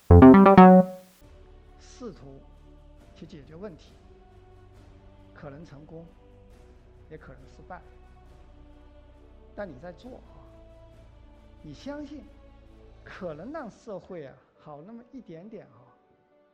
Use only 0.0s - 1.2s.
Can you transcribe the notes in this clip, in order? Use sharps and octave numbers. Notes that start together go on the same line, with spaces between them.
F2
C3
G3
G3
F#3